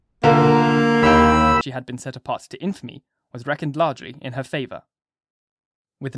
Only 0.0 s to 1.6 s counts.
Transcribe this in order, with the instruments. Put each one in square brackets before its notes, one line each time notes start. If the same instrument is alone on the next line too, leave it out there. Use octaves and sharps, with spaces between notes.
[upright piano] D3 F4 A#4 [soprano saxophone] A#3
[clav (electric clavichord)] D#2 G5 [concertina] B5 E6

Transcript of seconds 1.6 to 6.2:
she had been set apart to infamy was reckoned largely in her favour. with